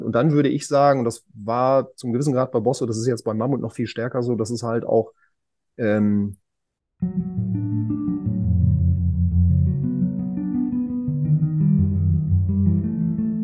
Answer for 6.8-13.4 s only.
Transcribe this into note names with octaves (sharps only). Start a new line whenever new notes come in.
F#3
F#3
A2
D4
A3
D4
F#3
A2
F2
C#3
F2
F2
F2
F2
C#3
F#3
B3
F#3
B3
D4
B3
B3
B3
D3
D#3
D#3
G3
F#2
D#3
F#2
F#2
G3
E3
A3
E3
A3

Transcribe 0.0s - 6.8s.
Und dann würde ich sagen, und das war zum gewissen Grad bei Bosso, das ist jetzt bei Mammut noch viel stärker so, dass es halt auch ähm,